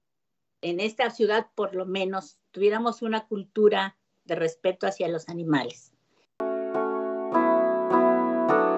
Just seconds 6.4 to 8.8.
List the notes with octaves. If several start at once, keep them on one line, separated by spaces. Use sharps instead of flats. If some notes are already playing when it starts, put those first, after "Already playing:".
Already playing: A3 C#4 F#4
A3 C#4 F#4
F#3 B3 E4
F#3 B3 E4
F#3 B3 D4 A4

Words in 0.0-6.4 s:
en esta ciudad, por lo menos, tuviéramos una cultura de respeto hacia los animales.